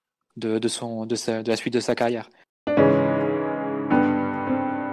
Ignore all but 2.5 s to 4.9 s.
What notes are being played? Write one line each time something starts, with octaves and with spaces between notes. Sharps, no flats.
D4
G#2 C#3 E3 G#3 C#4
G2 D3 G3 B3
C4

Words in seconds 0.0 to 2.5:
de, de, son, de, sa, de la suite de sa carrière.